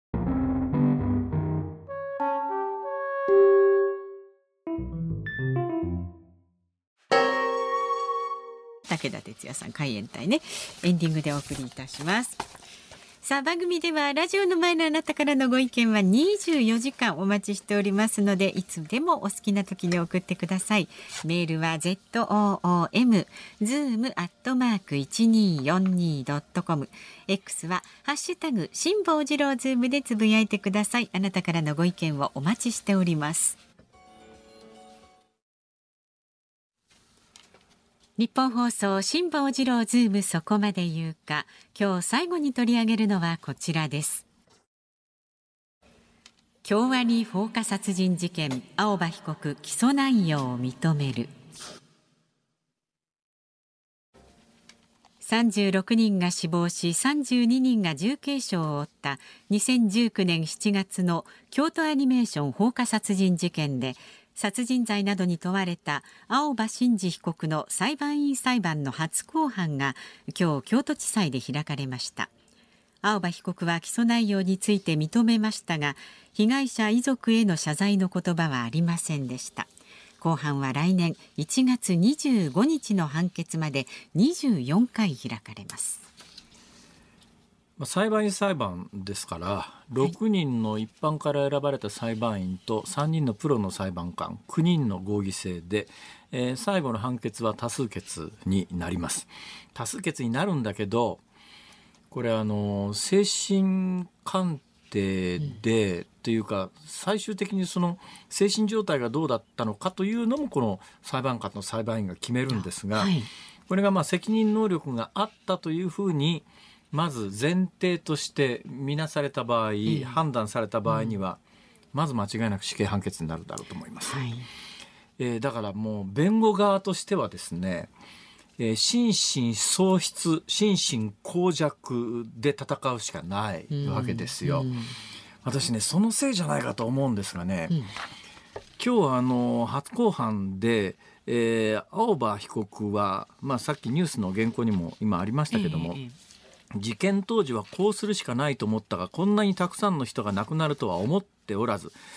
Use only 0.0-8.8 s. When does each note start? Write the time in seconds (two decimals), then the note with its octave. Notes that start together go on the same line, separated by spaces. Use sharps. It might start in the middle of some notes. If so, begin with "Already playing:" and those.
0.14 C#2 A#2 F3 A#3
0.26 F1 C#2 C4 C#4
0.72 D3 G3 B3 D4
0.98 C#2 G2 B3
1.31 F#2 D#3
1.88 C#5
2.20 C#4 A5
2.49 G4
2.85 C#5
3.28 G4
4.67 E4
4.78 B1
4.93 E3
5.10 G#1
5.26 A6
5.39 C3
5.56 F4
5.70 E4
5.83 F2
7.12 C4 G4 A#4 C#5 C#6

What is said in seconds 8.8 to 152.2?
武田鉄矢さん海援隊ね。エンディングでお送りいたします さあ番組ではラジオの前のあなたからのご意見は24時間お待ちしておりますのでいつでもお好きな時に送ってください。メールは zoom zoom アットマーク 1242.com X はハッシュタグ辛坊治郎ズームでつぶやいてください。あなたからのご意見をお待ちしております。日本放送辛坊治郎ズームそこまで言うか。今日最後に取り上げるのはこちらです。京アニ放火殺人事件青葉被告起訴内容を認める。36人が死亡し32人が重軽傷を負った。2019年7月の京都アニメーション放火殺人事件で 殺人罪などに問われた青葉真司被告の裁判員裁判の初公判が今日京都地裁で開かれました。青葉被告は起訴内容について認めましたが被害者遺族への謝罪の言葉はありませんでした。公判は来年1月25日の判決まで24回開かれます。まあ、裁判員裁判ですから6人の一般から選ばれた裁判員と3人のプロの裁判官9人の合議制で、えー、最後の判決は多数決になります。多数決になるんだけどこれあの精神鑑定で、うん、というか最終的にその精神状態がどうだったのかというのもこの裁判官の裁判員が決めるんですが、はい、これがまあ責任能力があったというふうにまず前提として見なされた場合、判断された場合には、まず間違いなく死刑判決になるだろうと思います。はい、えー、だからもう弁護側としてはですね、えー、心身喪失、心身耗弱で戦うしかないわけですよ。うん。うん、私ね、そのせいじゃないかと思うんですがね、うん、今日あの、初公判で、えー、青葉被告は、まあさっきニュースの原稿にも今ありましたけども、えー事件当時はこうするしかないと思ったがこんなにたくさんの人が亡くなるとは思っておらず